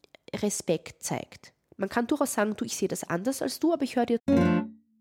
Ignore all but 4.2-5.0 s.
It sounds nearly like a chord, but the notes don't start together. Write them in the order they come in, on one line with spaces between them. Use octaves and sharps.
C#4 A#3 F3 D4 A3